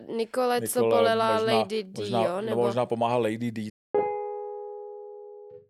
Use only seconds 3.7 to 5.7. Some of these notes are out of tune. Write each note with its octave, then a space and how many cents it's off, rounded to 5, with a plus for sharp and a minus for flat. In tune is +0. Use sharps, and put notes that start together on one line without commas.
G#4 +0 B4 +0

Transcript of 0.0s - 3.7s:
Nikole, co polila Lady D, možná, jo? Nebo Nebo... možná pomáhal Lady D,